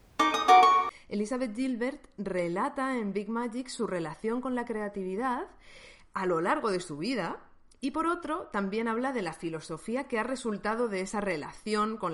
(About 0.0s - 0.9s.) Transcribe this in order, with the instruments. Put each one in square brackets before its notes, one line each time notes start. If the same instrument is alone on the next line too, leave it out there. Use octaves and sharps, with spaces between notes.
[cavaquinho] D#4 D6
D#6
F#4 A#4 D6
C#6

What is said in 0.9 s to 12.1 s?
Elizabeth Gilbert relata en Big Magic su relación con la creatividad a lo largo de su vida, y por otro, también habla de la filosofía que ha resultado de esa relación con